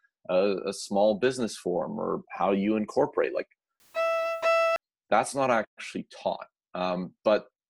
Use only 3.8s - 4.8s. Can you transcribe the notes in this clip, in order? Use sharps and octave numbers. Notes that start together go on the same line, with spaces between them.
E5
E5